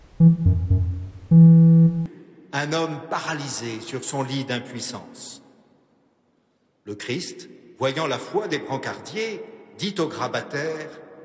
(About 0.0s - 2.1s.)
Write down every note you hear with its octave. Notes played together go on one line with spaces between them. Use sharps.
E3
F#2
F#2
E3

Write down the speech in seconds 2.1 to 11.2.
un homme paralysé sur son lit d'impuissance. Le Christ, voyant la foi des brancardiers, dit au grabataire